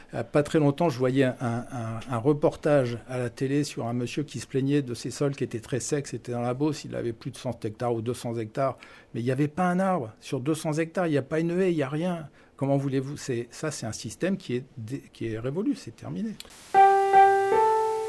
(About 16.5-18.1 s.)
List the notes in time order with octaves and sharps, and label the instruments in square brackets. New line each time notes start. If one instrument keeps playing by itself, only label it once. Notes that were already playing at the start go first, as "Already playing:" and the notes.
[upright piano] G4
G4
A4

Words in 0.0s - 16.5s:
il n'y a pas très longtemps, je voyais un, un, un, reportage à la télé sur un monsieur qui se plaignait de ses sols qui étaient très secs. C'était dans la Beauce, il avait plus de 100 hectares ou 200 hectares, mais il n'y avait pas un arbre. Sur 200 hectares, il n'y a pas une haie, il n'y a rien. Comment voulez-vous C'est ça, c'est un système qui est révolu, c'est terminé.